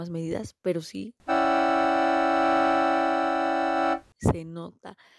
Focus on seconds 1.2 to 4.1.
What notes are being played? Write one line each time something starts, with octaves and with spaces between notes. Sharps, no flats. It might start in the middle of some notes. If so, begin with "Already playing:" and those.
C#4 E4 D5 F#5 G5 E6